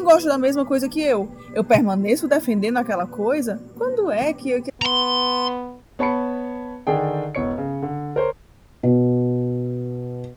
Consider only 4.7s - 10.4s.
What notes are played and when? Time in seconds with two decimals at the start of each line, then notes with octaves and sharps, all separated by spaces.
4.82 B3 A#5 C6
5.99 B3 C#5 A5 B5 C#7
6.87 D3 D#3 D4 G#4 G5
7.35 E1 B3 C#5 C#7
7.58 C#3
7.82 D3
8.16 A#4 C5 C#5
8.83 B2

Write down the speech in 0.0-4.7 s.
gosta da mesma coisa que eu. Eu permaneço defendendo aquela coisa. Quando é que, que